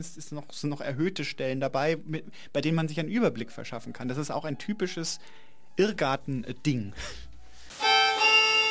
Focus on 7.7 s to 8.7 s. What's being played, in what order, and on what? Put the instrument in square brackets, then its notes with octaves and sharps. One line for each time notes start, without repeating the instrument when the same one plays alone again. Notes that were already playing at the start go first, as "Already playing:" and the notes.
[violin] A4 G5
A4 F7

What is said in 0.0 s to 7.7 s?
Es ist noch, sind noch erhöhte Stellen dabei, mit, bei denen man sich einen Überblick verschaffen kann. Das ist auch ein typisches Irrgarten-Ding.